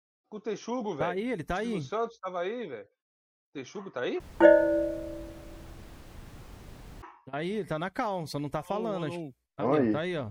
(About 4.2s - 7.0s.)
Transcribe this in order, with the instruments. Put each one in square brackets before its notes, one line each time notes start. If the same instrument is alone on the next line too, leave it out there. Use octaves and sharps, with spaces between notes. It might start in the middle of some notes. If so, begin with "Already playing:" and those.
[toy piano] E4 C5 D5 D#5